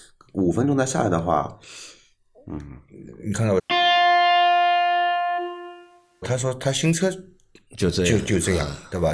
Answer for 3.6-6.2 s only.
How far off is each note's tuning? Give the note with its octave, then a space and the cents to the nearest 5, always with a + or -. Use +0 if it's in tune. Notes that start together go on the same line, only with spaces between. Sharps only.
F4 +10